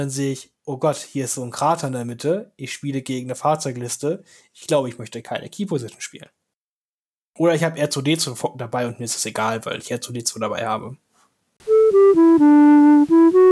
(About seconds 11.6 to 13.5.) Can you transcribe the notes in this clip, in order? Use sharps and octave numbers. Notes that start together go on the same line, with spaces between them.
A4
G4
E4
D4
E4
F#4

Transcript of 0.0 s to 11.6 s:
dann sehe ich, oh Gott, hier ist so ein Krater in der Mitte. Ich spiele gegen eine Fahrzeugliste. Ich glaube, ich möchte keine Key Position spielen. Oder ich habe R2D2 dabei und mir ist es egal, weil ich R2D2 dabei habe.